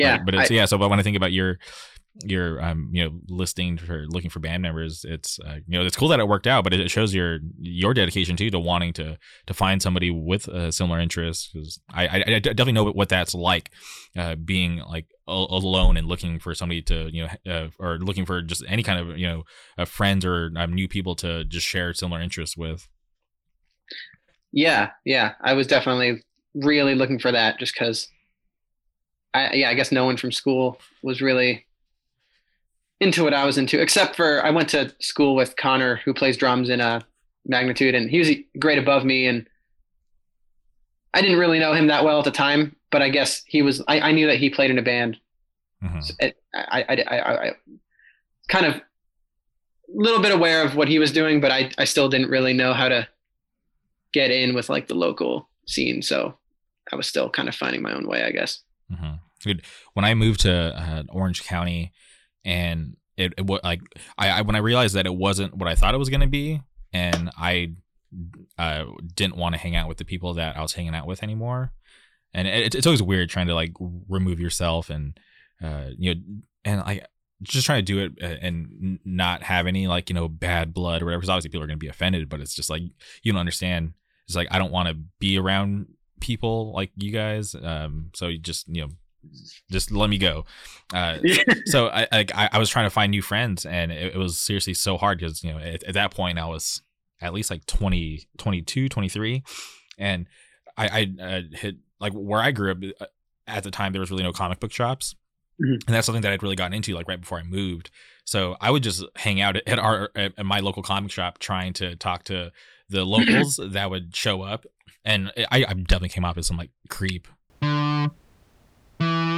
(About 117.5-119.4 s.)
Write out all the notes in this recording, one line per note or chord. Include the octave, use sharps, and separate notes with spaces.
D3
E3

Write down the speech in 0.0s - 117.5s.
Yeah, but, but it's I- yeah. So but when I think about your your um you know listing for looking for band members, it's uh, you know it's cool that it worked out, but it shows your your dedication too to wanting to to find somebody with a similar interest. Because I, I I definitely know what that's like, uh, being like alone and looking for somebody to you know uh, or looking for just any kind of you know uh, friends or um, new people to just share similar interests with. Yeah, yeah. I was definitely really looking for that, just because. I yeah, I guess no one from school was really into what I was into, except for I went to school with Connor, who plays drums in a magnitude, and he was a grade above me, and I didn't really know him that well at the time, but I guess he was. I, I knew that he played in a band. Mhm. So it, I, I, I, I, kind of a little bit aware of what he was doing, but I, I still didn't really know how to get in with like the local scene. So I was still kind of finding my own way, I guess. hmm Dude, when I moved to uh, Orange County, and it, it wa- like I, I when I realized that it wasn't what I thought it was going to be, and I uh, didn't want to hang out with the people that I was hanging out with anymore, and it, it's always weird trying to like remove yourself and uh, you know and like just trying to do it uh, and not have any like you know bad blood or whatever. Because obviously people are going to be offended, but it's just like you don't understand. It's like I don't want to be around people like you guys. Um, so you just you know just let me go. Uh, so I, I I was trying to find new friends, and it, it was seriously so hard because you know at, at that point I was at least like 20, 22, 23, and I I uh, hit like where I grew up. uh, at the time there was really no comic book shops. Mhm. And that's something that I'd really gotten into like right before I moved. So I would just hang out at our at at my local comic shop trying to talk to the locals that would show up. And I, I definitely came off as some like creep.